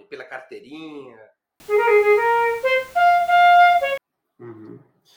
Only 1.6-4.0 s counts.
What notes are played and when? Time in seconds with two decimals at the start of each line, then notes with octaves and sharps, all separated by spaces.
1.68 G#4
1.77 A#4
1.87 G#4
2.01 G#4
2.16 A#4
2.63 C5
2.95 F5
3.28 F5
3.81 C#5